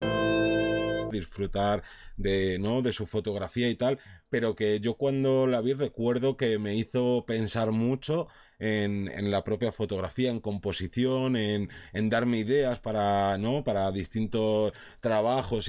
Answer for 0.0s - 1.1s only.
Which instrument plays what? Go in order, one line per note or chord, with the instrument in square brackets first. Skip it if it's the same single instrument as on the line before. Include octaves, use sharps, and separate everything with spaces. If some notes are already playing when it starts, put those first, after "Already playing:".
[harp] A1 A#2 [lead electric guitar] C5